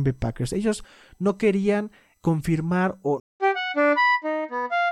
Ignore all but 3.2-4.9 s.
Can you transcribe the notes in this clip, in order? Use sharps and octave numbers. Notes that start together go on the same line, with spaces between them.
G4
F#5
D4
B5
D#4
B3
F5